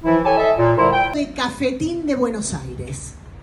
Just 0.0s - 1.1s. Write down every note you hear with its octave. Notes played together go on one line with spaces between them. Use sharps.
E3 F3 E4
G4 A4 C#5 G#5 A5
A4 D#5 E5
A#2
D3 G3 E4 A#4 C5
G5